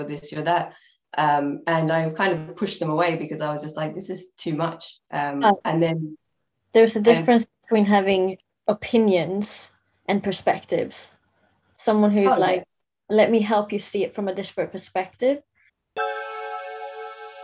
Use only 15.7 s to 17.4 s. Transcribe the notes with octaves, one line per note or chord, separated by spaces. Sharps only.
A4 C#5 F#5 G#5 E6 G6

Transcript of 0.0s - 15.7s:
this, you're that," um, and I kind of pushed them away because I was just like, "This is too much." Um, oh. And then there's a difference between having opinions and perspectives. Someone who's oh, like. "Let me help you see it from a different perspective,"